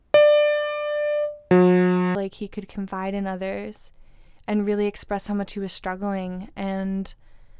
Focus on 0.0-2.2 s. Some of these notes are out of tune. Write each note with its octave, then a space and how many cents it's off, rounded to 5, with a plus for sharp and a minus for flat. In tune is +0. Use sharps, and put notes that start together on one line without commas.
D5 +15
F#3 -40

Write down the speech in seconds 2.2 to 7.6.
like he could confide in others and really express how much he was struggling. And